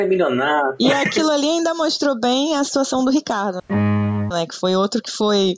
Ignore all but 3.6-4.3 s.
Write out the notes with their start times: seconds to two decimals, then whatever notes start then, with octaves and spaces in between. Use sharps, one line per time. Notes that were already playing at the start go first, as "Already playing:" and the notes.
3.71 G#2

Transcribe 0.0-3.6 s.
é milionário. E aquilo ali ainda mostrou bem a situação do Ricardo,